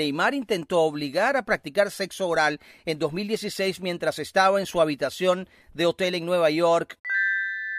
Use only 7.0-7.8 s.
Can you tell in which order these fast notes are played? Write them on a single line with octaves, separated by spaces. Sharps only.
B6 G6 A6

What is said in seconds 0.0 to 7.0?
Neymar intentó obligar a practicar sexo oral en 2016 mientras estaba en su habitación de hotel en Nueva York,